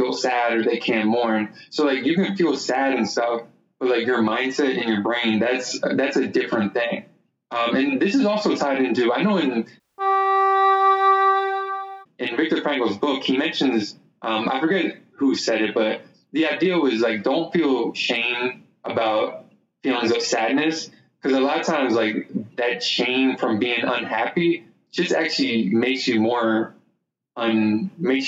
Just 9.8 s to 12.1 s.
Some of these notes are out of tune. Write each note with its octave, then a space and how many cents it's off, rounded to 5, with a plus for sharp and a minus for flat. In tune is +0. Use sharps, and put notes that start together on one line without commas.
G4 -15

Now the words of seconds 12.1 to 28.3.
in Viktor Frankl's book he mentions um, I forget who said it, but the idea was like don't feel shame about feelings of sadness because a lot of times like that shame from being unhappy just actually makes you more un makes